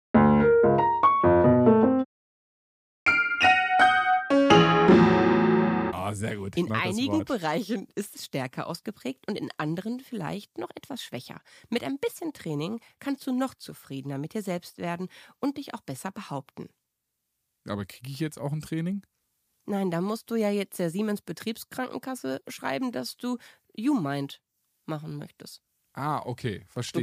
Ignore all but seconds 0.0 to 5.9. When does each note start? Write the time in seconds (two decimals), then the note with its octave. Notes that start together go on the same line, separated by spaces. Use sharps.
0.14 D2
0.40 A#4
0.63 C#2
0.78 A#5
1.03 C#6
1.24 F2
1.44 B2
1.66 A3
1.83 C4
3.06 F6 C7 D7
3.41 F#5 A#6 D#7 F7
3.79 F#5 D#6 G6
4.30 C#4
4.50 A#1 E3 G#4 D#6 F7 F#7
4.88 E2 A2 F3 F#3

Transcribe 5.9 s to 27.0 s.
Ah, sehr gut. In Ich einigen. Bereichen ist es stärker ausgeprägt und in anderen vielleicht noch etwas schwächer. Mit ein bisschen Training kannst du noch zufriedener mit dir selbst werden und dich auch besser behaupten. Aber kriege ich jetzt auch ein Training? Nein, da musst du ja jetzt der Siemens Betriebskrankenkasse schreiben, dass du YouMind machen möchtest. Ah, okay, verstehe.